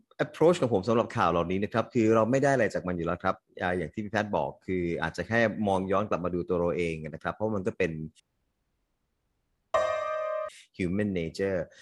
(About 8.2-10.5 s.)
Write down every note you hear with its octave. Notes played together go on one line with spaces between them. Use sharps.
C5 D5 D#5